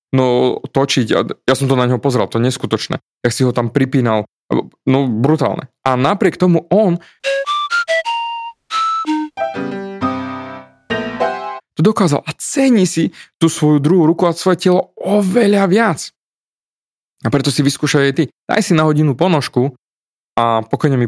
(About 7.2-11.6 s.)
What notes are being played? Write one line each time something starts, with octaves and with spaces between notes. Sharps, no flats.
C#5
D6
F6
E5
A#5
E6
D#4
E5 G5
C#3 G3 B3
G3
G2 C3 C4 D#6
A#1 A3 B3 G6 A#6 F7
G4 C5 E5 F#5 G#5 G6